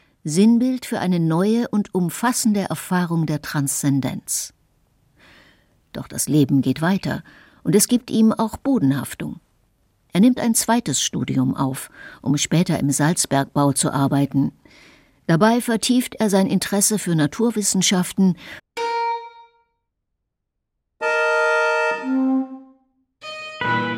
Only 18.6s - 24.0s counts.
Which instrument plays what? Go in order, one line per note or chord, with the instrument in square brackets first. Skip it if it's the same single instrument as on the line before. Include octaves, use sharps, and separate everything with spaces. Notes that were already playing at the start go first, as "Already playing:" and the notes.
[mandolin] A#4
[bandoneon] A#4 D#5 A5
[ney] C4
[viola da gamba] D#5
[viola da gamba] G2 A#2 E3 [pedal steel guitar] B4